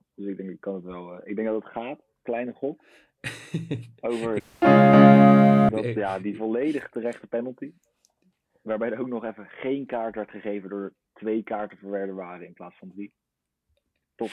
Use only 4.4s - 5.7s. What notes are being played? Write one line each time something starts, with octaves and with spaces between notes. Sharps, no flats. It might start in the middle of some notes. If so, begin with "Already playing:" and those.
C#3 G#3 C#4 F4
C#3 G#3 C#4 F4